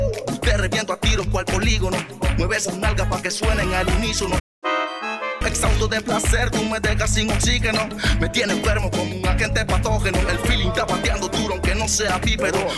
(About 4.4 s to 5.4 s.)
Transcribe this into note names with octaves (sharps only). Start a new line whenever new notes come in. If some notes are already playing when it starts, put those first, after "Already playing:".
D#4 E4 F#4 C5 D#5 E5
G6
A3 G#5 E6
C5 D5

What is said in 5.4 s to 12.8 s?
Exhausto de placer, tú me dejas sin oxígeno. Me tiene enfermo como un agente patógeno. El feeling está pateando duro aunque no sea bípedo